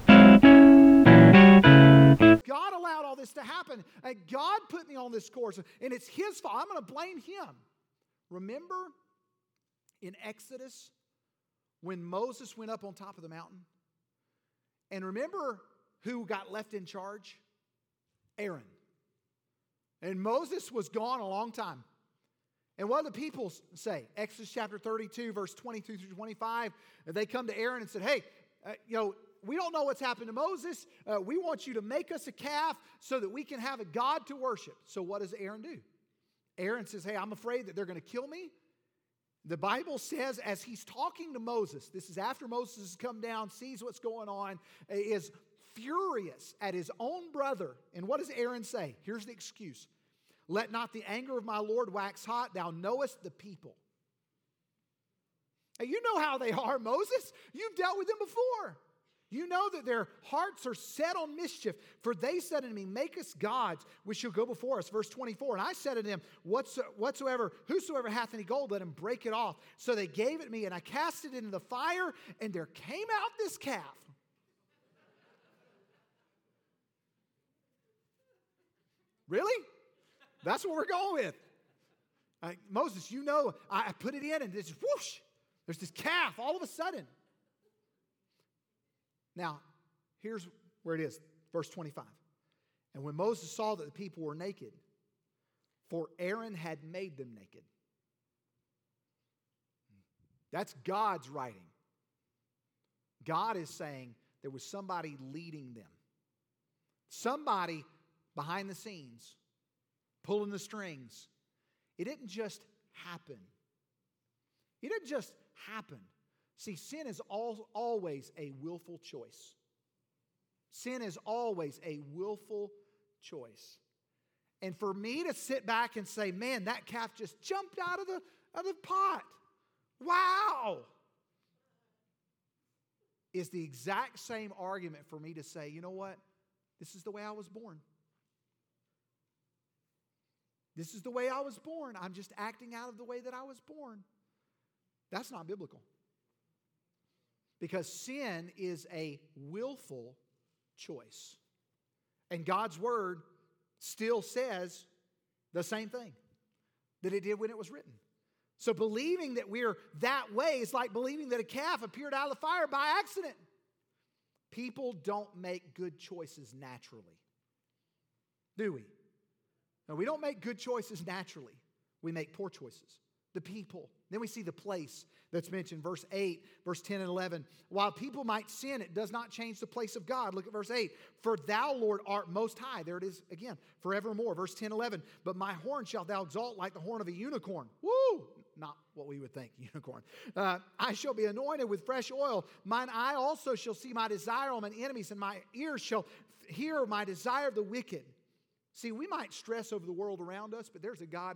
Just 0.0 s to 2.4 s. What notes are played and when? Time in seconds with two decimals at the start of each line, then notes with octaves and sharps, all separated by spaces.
0.09 F#3 G#3 C4 E4 C#5 F5
0.43 C#4 E4 C#5
1.06 A#2 E3 F#3 C#4 E4
1.33 G3 F#4 C#5
1.64 C#3 A3 E4 B4
2.20 A2 E4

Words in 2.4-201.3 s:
God allowed all this to happen. Uh, God put me on this course and it's His fault. I'm going to blame Him. Remember in Exodus when Moses went up on top of the mountain? And remember who got left in charge? Aaron. And Moses was gone a long time. And what do the people say? Exodus chapter 32, verse 22 through 25. They come to Aaron and said, Hey, uh, you know, we don't know what's happened to Moses. Uh, we want you to make us a calf so that we can have a God to worship. So what does Aaron do? Aaron says, Hey, I'm afraid that they're going to kill me. The Bible says, as he's talking to Moses, this is after Moses has come down, sees what's going on, is furious at his own brother. And what does Aaron say? Here's the excuse Let not the anger of my Lord wax hot, thou knowest the people. You know how they are, Moses. You've dealt with them before. You know that their hearts are set on mischief, for they said unto me, Make us gods which shall go before us. Verse 24. And I said unto them, Whatsoever, whosoever hath any gold, let him break it off. So they gave it me, and I cast it into the fire, and there came out this calf. Really? That's what we're going with. Uh, Moses, you know, I put it in and this whoosh, there's this calf all of a sudden. Now, here's where it is verse 25. And when Moses saw that the people were naked, for Aaron had made them naked. That's God's writing. God is saying there was somebody leading them, somebody behind the scenes, pulling the strings. It didn't just happen. It didn't just happen. See, sin is all, always a willful choice. Sin is always a willful choice. And for me to sit back and say, man, that calf just jumped out of the, out of the pot. Wow. Is the exact same argument for me to say, you know what? This is the way I was born. This is the way I was born. I'm just acting out of the way that I was born. That's not biblical. Because sin is a willful choice. And God's word still says the same thing that it did when it was written. So believing that we're that way is like believing that a calf appeared out of the fire by accident. People don't make good choices naturally, do we? No, we don't make good choices naturally. We make poor choices. the people. Then we see the place that's mentioned, verse 8, verse 10 and 11. While people might sin, it does not change the place of God. Look at verse 8. For thou, Lord, art most high. There it is again, forevermore. Verse 10, 11. But my horn shalt thou exalt like the horn of a unicorn. Woo! Not what we would think, unicorn. Uh, I shall be anointed with fresh oil. Mine eye also shall see my desire on mine enemies, and my ears shall hear my desire of the wicked. See, we might stress over the world around us, but there's a God